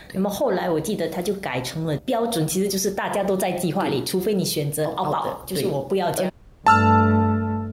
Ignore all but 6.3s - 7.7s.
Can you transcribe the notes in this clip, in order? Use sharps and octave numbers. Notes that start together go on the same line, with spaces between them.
G2 A3 A5 E6 F6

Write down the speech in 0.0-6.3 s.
那么后来我记得他就改成了标准，其实就是大家都在计划里，除非你选择澳保，就是我不要加入。